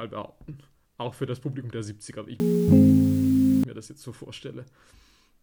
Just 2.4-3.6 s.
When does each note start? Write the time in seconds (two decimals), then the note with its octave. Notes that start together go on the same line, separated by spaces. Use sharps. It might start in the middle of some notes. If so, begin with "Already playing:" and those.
Already playing: F3 A#3 G#4
2.68 G2 D#3 G#3 C4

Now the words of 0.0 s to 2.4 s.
mal behaupten. Auch für das Publikum der 70er, wie ich